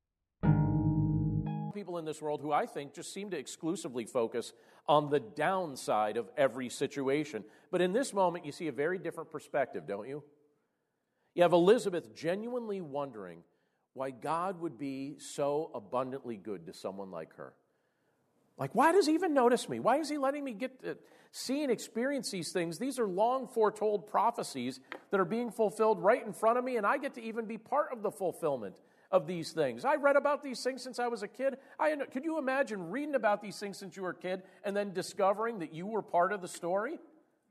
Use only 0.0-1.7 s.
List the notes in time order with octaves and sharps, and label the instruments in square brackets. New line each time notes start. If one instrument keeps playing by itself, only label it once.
[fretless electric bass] A1 G#2 D3 [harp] D#3 G#3
[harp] G#5